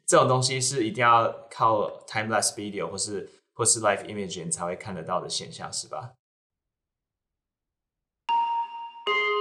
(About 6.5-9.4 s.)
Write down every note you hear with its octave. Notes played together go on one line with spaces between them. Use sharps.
A#5
G#4 C6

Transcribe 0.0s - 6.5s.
这种东西是一定要靠 time-lapse video 或是或是 live imaging 才会看得到的现象，是吧？